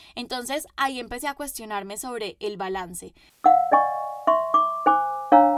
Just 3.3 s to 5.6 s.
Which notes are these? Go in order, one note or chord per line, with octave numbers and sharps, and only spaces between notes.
F5 F#5 E6
D5 D#5 G#5 C#6
E5 C6 C#6
D6
C5 G#5 D6
D4 C#5 F5 G#5 A#5 E6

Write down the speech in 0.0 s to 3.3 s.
Entonces ahí empecé a cuestionarme sobre el balance